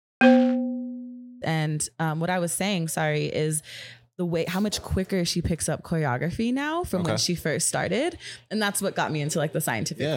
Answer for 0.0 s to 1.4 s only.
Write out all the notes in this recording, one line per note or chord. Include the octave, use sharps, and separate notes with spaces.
B3 C5